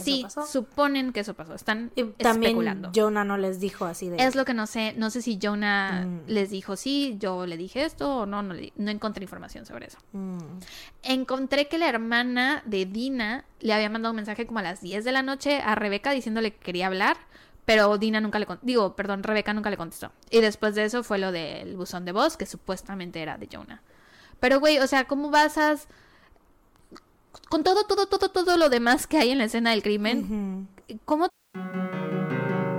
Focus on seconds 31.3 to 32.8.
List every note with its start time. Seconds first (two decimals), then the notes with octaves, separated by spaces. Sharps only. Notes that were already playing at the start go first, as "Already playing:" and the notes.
31.54 F#3
31.74 F#3
31.92 D#3
32.12 F#3
32.30 C3
32.49 F#3